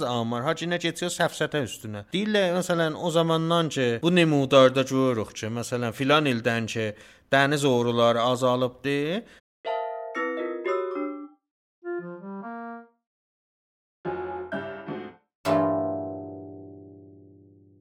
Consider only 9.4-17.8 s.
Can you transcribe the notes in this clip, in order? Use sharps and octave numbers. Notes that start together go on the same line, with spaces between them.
A#4 C5 E5 F5 A5
C4 E4 B4 E6 A#6 C#7
F4 A#4 D#5
F#4 G4 C#5 D#6 E6
D4 D6
F4
F3
G3
A#3
F1 F3 F#3 D#5 G#5
C2 G2 C#3 D5 E5 G6
G#2 F3 A3 C4 D4 F#4
G2 A#2 E3 F#3 A3 F4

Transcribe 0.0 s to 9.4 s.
amar. Hacinə keçiyor səfsətə üstünə. Deyirlər məsələn o zamandan ki, bu nümudarda görürük ki, məsələn filan ildən ki, dəniz oğruları azalıbdı,